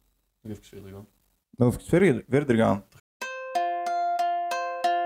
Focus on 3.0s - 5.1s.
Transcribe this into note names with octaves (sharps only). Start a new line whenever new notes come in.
C5
F4
F5
F4
C5
F4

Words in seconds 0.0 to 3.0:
nog even verder gaan. Nog even verder, verder gaan.